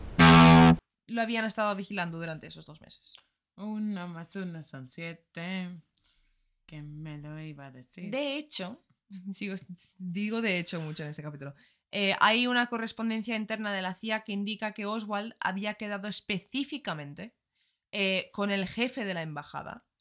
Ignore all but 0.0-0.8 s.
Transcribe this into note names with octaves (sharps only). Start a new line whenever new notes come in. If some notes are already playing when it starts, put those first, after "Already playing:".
E2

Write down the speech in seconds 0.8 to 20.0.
lo habían estado vigilando durante esos dos meses. uno más uno son siete. Que me lo iba a decir. De hecho, sigo- digo de hecho mucho en este capítulo, eh, hay una correspondencia interna de la CIA que indica que Oswald había quedado específicamente eh, con el jefe de la embajada,